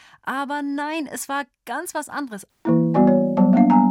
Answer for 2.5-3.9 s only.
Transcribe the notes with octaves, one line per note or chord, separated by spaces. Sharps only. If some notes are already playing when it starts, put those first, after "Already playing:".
E3 A#3 E4
G3 B3 F#4 D5 G#5
C#5
F#3 G3 B3 A5
A#3 B3 D4 F5
G3 B3 G#5 A#5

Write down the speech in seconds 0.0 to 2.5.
Aber nein, es war ganz was anderes.